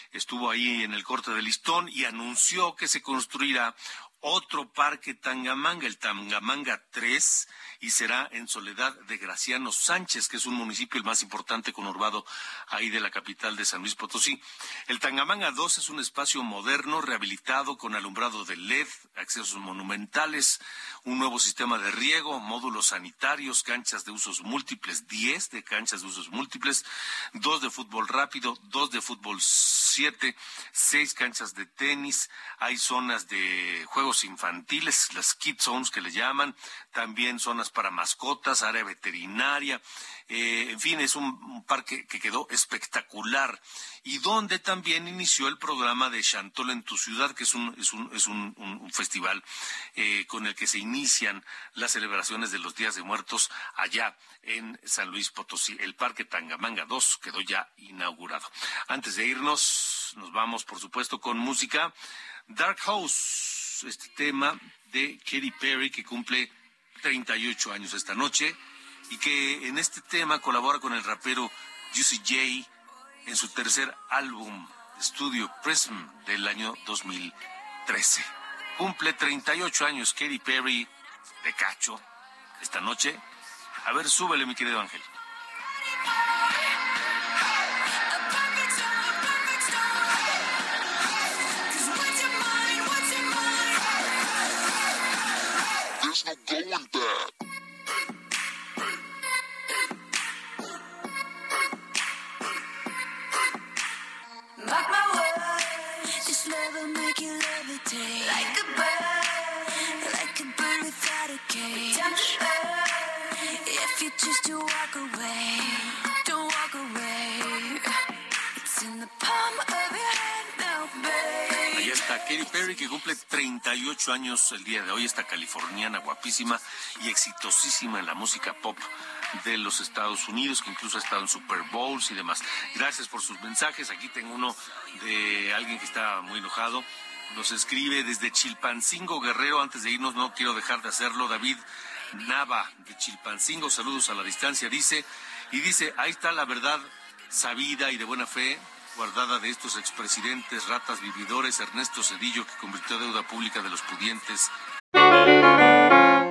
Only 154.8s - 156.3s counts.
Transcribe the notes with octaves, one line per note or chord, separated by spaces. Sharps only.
D2 D4 F#4
C#4 F4
D3 D4 F#4
C#4 F4
A2 B3 D4
F3 C#4 F4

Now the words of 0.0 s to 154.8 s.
estuvo ahí en el corte de listón y anunció que se construirá otro parque Tangamanga, el Tangamanga 3, y será en Soledad de Graciano Sánchez, que es un municipio el más importante conurbado ahí de la capital de San Luis Potosí. El Tangamanga 2 es un espacio moderno, rehabilitado con alumbrado de LED, accesos monumentales, un nuevo sistema de riego, módulos sanitarios, canchas de usos múltiples, 10 de canchas de usos múltiples, dos de fútbol rápido, dos de fútbol 7, seis canchas de tenis, hay zonas de juegos infantiles, las kid zones que le llaman, también zonas para mascotas, área veterinaria, eh, en fin, es un, parque que quedó espectacular y donde también inició el programa de Chantol en tu ciudad, que es un, es un, es un, un festival eh, con el que se inician las celebraciones de los días de muertos allá en San Luis Potosí. El Parque Tangamanga 2 quedó ya inaugurado. Antes de irnos, nos vamos, por supuesto, con música. Dark House, este tema de Katy Perry que cumple 38 años esta noche y que en este tema colabora con el rapero Juicy J en su tercer álbum de estudio Prism del año 2013. Cumple 38 años Katy Perry de cacho esta noche. A ver, súbele mi querido Ángel. There's no going back. Mark my words, this love will make you levitate like a bird, like a bird without a cage. Down to earth, if you choose to walk away, don't walk away. It's in the palm of your hand. Ahí está Katy Perry que cumple 38 años el día de hoy, esta californiana guapísima y exitosísima en la música pop de los Estados Unidos, que incluso ha estado en Super Bowls y demás. Gracias por sus mensajes. Aquí tengo uno de alguien que está muy enojado. Nos escribe desde Chilpancingo Guerrero. Antes de irnos, no quiero dejar de hacerlo. David Nava de Chilpancingo, saludos a la distancia, dice. Y dice, ahí está la verdad sabida y de buena fe guardada de estos expresidentes, ratas vividores, Ernesto Cedillo, que convirtió deuda pública de los pudientes